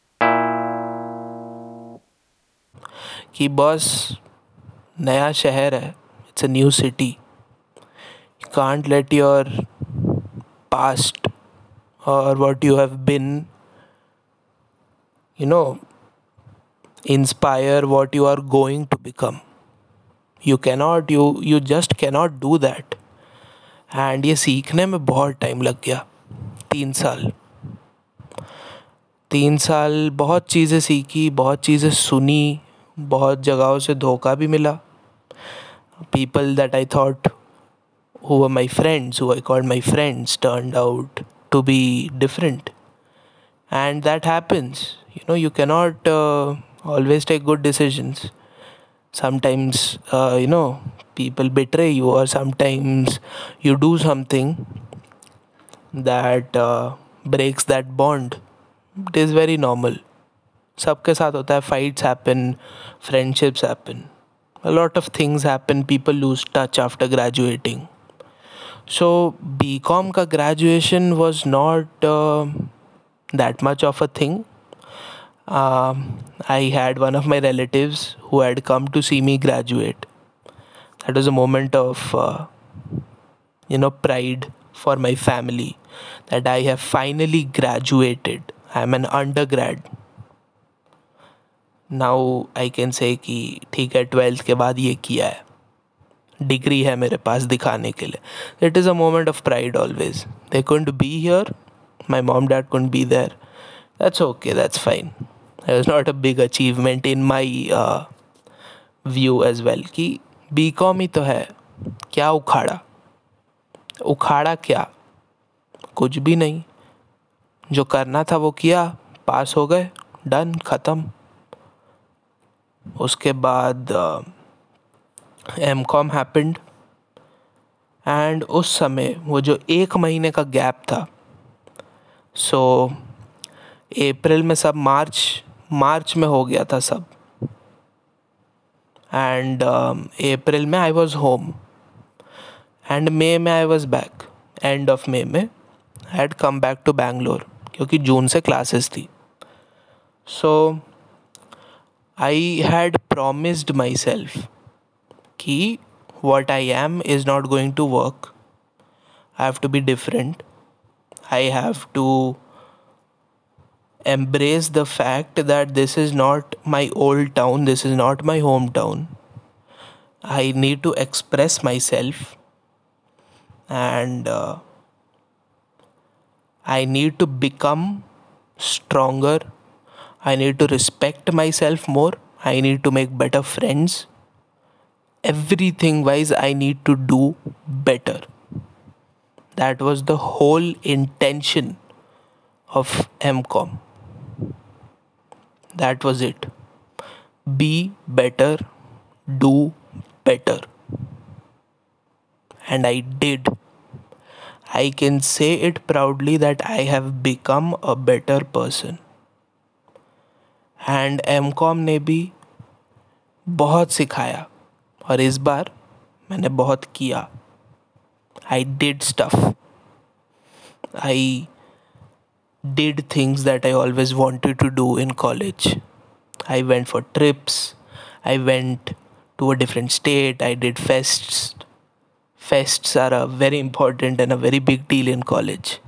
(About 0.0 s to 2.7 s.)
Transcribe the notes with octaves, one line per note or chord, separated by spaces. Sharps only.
A#2 E4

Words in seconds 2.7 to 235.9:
कि बस नया शहर है it's a new city you can't let your past or what you have been you know inspire what you are going to become you cannot you you just cannot do that and ये सीखने में बहुत time लग गया तीन साल तीन साल बहुत चीज़ें सीखी बहुत चीज़ें सुनी बहुत जगहों से धोखा भी मिला people that I thought who were my friends, who I called my friends, turned out to be different. And that happens. You know, you cannot uh, always take good decisions. Sometimes, uh, you know, people betray you, or sometimes you do something that uh, breaks that bond. It is very normal. सबके साथ होता है fights happen friendships happen a lot of things happen people lose touch after graduating so bcom ka graduation was not uh, that much of a thing um, i had one of my relatives who had come to see me graduate that was a moment of uh, you know pride for my family that i have finally graduated i'm an undergrad now I can say कि ठीक है twelfth के बाद ये किया है degree है मेरे पास दिखाने के लिए it is a moment of pride always they could be here my mom dad could be there that's okay that's fine is not a big achievement in my view as well कि B com ही तो है। क्या उखाड़ा? उखाड़ा क्या? कुछ भी नहीं। जो करना था वो किया पास हो गए डन ख़त्म। उसके बाद एम कॉम हैपेंड एंड उस समय वो जो एक महीने का गैप था। सो so, अप्रैल में सब मार्च मार्च में हो गया था सब। एंड अप्रैल में I was home and May में I was back end of May में I had come back to Bangalore क्योंकि जून से क्लासेस थी। So I had promised myself कि what I am is not going to work I have to be different I have to embrace the fact that this is not my old town, this is not my hometown. I need to express myself and uh, I need to become stronger I need to respect myself more. I need to make better friends. Everything wise, I need to do better. That was the whole intention of MCOM. That was it. Be better, do better. And I did. I can say it proudly that I have become a better person. And M com ने भी बहुत सिखाया और इस बार मैंने बहुत किया I did stuff I did things that I always wanted to do in college. I went for trips, I went to a different state, I did fests. Fests are a very important and a very big deal in college.